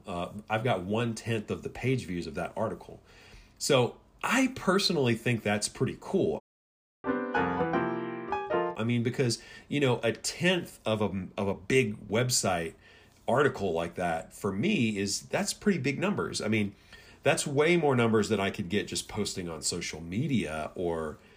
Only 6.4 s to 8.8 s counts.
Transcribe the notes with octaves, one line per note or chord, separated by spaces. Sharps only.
B3 C4 D4 G4
C2 F2 A4 A#4 G#5 F#6
E3 B4 F#5 B5
C3 F3 A#3 E4 G5
G4 G#5
F3 F4 A4 A#4 D#5